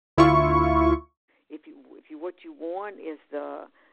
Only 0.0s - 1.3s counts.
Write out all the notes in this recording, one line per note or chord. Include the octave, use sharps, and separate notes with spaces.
D2 E4 F4 C#6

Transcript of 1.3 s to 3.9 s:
If you, if you, what you want is the,